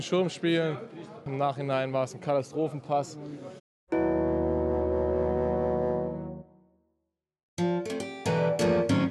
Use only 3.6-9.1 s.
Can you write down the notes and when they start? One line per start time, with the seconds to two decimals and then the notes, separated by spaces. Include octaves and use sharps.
3.92 D#2 B2 F#3 E4
7.58 F3
7.85 C3 A3
8.00 G4
8.25 B2 D3 E3 G3 B4 A#5
8.59 E2 G2 F3 A3 A#3
8.89 A2 D#3 F#3 C4 C#4 D#4